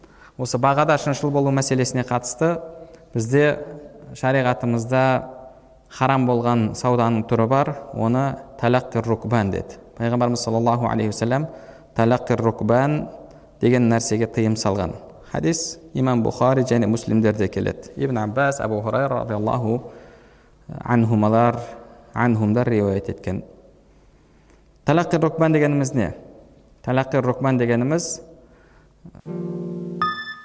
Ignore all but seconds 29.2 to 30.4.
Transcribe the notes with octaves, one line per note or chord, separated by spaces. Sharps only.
D#2 F3 G3
D#6 A6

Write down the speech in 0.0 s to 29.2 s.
осы бағада шыншыл болу мәселесіне қатысты бізде шариғатымызда харам болған сауданың түрі бар оны талаққир рукбан деді. Пайғамбарымыз саллаллаху алейхи уассалам талаққир рукбан деген нәрсеге тыйым салған. Хадис имам бұхари және муслимдерде келеді. Ибн аббас абу хурайра радиаллаху анхумалар анхумдар риуаят еткен талаққи рукбан дегеніміз не талаққи рукбан дегеніміз